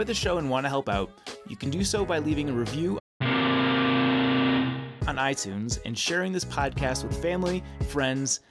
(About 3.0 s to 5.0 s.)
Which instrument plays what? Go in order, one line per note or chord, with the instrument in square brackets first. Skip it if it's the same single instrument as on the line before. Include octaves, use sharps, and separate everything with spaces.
[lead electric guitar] C3 A#3